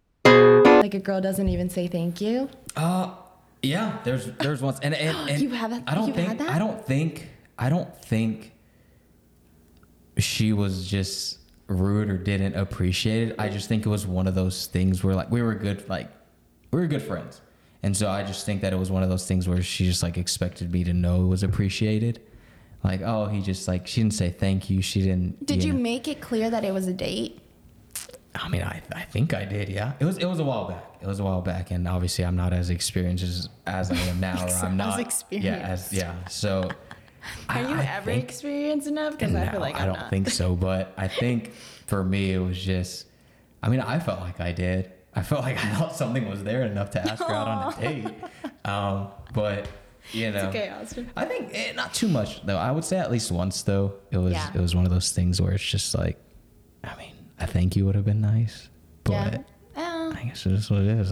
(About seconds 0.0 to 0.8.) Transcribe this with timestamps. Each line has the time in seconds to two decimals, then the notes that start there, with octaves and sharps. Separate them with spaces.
0.25 B2 G#4 C5
0.65 B3 D4 F4